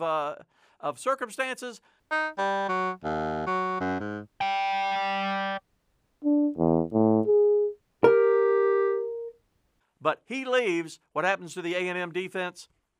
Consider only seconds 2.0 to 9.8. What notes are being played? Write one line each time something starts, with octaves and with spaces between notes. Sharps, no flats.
D#4
G3
F#3
D#2
F#3
F#2
G#2
D5 G5
D4
E2
A2
G#4
G4 A#4